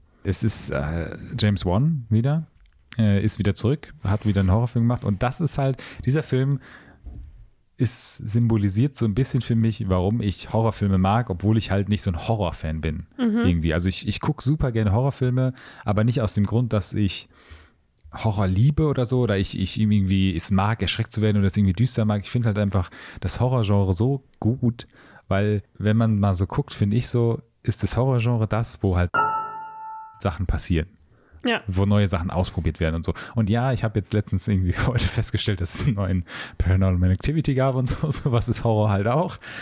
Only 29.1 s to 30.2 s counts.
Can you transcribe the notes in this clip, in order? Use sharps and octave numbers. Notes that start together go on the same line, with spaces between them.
A5 E6 F6